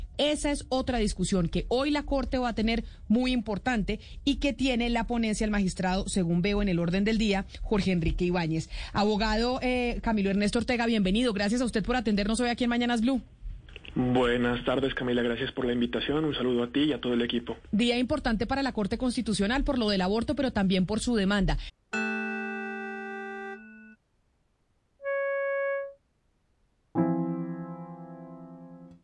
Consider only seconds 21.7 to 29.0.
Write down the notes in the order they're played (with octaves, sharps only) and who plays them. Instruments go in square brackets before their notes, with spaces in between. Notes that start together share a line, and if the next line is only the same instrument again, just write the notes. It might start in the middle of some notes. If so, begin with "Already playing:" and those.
[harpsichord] A3 [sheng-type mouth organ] G4 [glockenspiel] F#6 E7
[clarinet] C#5
[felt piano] E3 F3 C4 E4